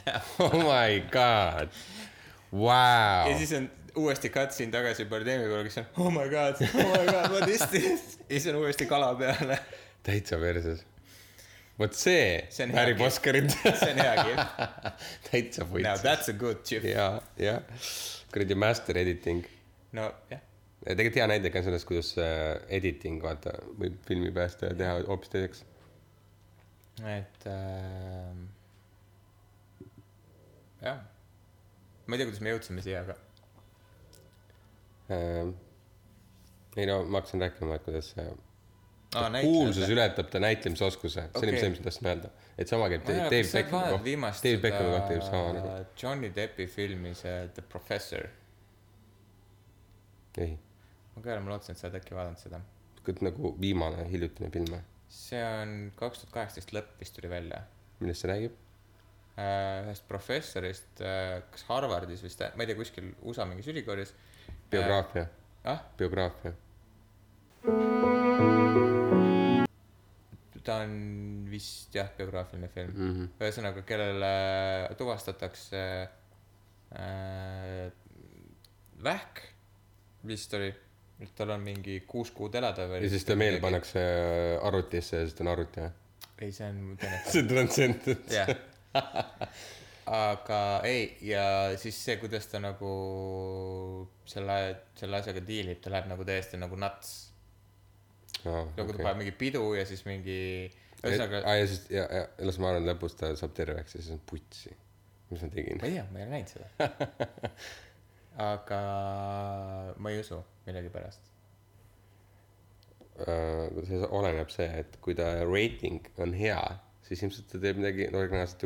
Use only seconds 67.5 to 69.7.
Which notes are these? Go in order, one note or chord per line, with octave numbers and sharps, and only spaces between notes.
A3 B3
B4
A2
F#4
F#3 C#4
B2